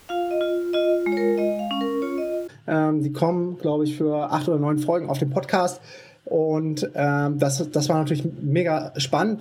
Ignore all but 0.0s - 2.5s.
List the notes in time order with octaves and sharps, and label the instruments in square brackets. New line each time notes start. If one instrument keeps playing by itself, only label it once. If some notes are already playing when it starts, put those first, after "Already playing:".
[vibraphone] F4 F5
D#5
F4
F4 D#5
G#3
C#5
A#4
G#3 D#5
F5
C#4
A#4
F4 C#5
D#5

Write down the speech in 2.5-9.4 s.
Ähm, die kommen, glaube ich, für acht oder neun Folgen auf den Podcast. Und ähm, das, das war natürlich mega spannend.